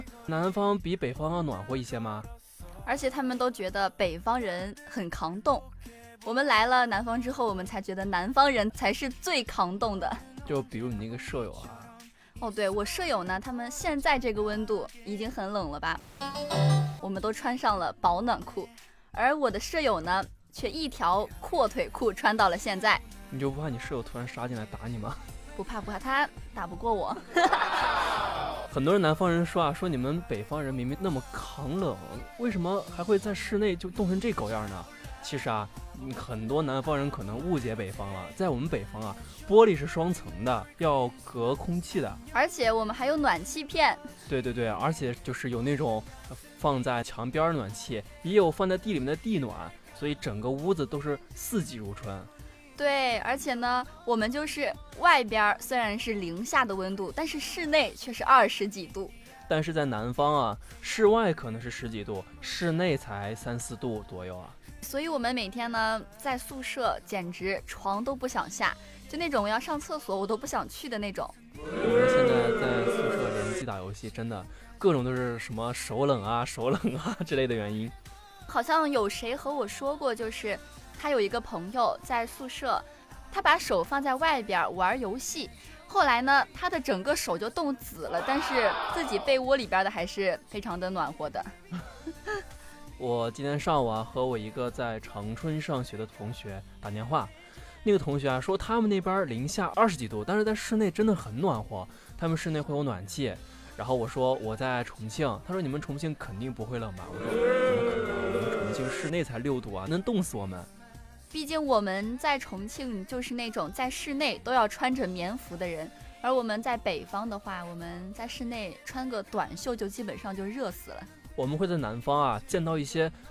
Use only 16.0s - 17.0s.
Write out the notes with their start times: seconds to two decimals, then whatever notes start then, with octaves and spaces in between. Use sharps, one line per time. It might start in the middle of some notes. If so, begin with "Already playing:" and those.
16.21 C#4
16.35 D4
16.50 D2 D3 G3 E4
16.70 G4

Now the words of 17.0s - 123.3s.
我们都穿上了保暖裤，而我的舍友呢，却一条阔腿裤穿到了现在。你就不怕你舍友突然杀进来打你吗？不怕不怕，他打不过我。很多人南方人说啊，说你们北方人明明那么抗冷，为什么还会在室内就冻成这狗样呢？其实啊，很多南方人可能误解北方了。在我们北方啊，玻璃是双层的，要隔空气的，而且我们还有暖气片。对对对，而且就是有那种放在墙边的暖气，也有放在地里面的地暖，所以整个屋子都是四季如春。对，而且呢，我们就是外边虽然是零下的温度，但是室内却是二十几度。但是在南方啊，室外可能是十几度，室内才三四度左右啊。所以我们每天呢，在宿舍简直床都不想下，就那种我要上厕所我都不想去的那种。我们现在在宿舍联机打游戏，真的各种都是什么手冷啊、手冷啊之类的原因。好像有谁和我说过，就是他有一个朋友在宿舍，他把手放在外边玩游戏，后来呢，他的整个手就冻紫了，但是自己被窝里边的还是非常的暖和的。我今天上午啊，和我一个在长春上学的同学打电话，那个同学啊说他们那边零下二十几度，但是在室内真的很暖和，他们室内会有暖气。然后我说我在重庆，他说你们重庆肯定不会冷吧？我说怎么可能？我们重庆室内才六度啊，能冻死我们。毕竟我们在重庆就是那种在室内都要穿着棉服的人，而我们在北方的话，我们在室内穿个短袖就基本上就热死了。我们会在南方啊见到一些